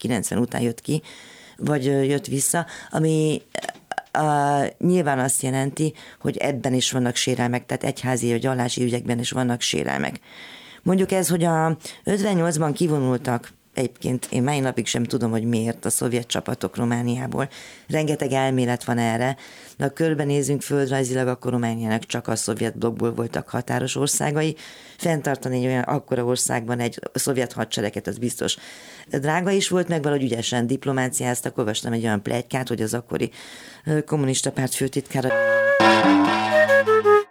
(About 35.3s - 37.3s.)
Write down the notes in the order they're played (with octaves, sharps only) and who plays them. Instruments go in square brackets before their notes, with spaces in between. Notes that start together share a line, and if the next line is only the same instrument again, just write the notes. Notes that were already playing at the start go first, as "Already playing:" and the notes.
Already playing: [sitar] A2 [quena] C#5
[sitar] G#2
F#2
G#2
[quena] D#5
C#5
A4
G#4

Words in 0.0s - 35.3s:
90 után jött ki, vagy jött vissza, ami a, nyilván azt jelenti, hogy ebben is vannak sérelmek, tehát egyházi vagy allási ügyekben is vannak sérelmek. Mondjuk ez, hogy a 58-ban kivonultak Egyébként én mai napig sem tudom, hogy miért a szovjet csapatok Romániából. Rengeteg elmélet van erre, de ha körbenézünk földrajzilag, akkor Romániának csak a szovjet blokkból voltak határos országai. Fentartani egy olyan akkora országban egy szovjet hadsereget, az biztos drága is volt, meg valahogy ügyesen diplomáciáztak. Olvastam egy olyan plegykát, hogy az akkori kommunista párt főtitkára